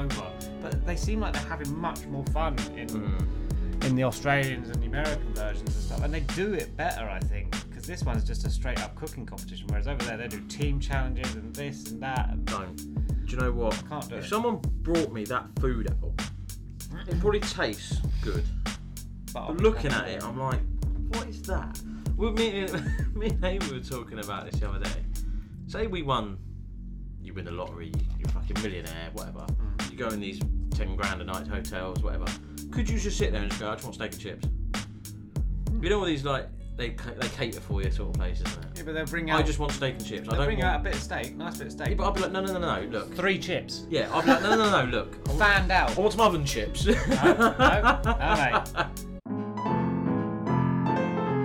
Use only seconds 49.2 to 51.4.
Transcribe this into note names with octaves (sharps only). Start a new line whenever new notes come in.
A2 G#3
B5
E2 C3 F3 A3 A5
A2 E3 G#3
F2 C3 F3 A3 B5
G#2 F3 A3 A5
C5
A4
C3 G#4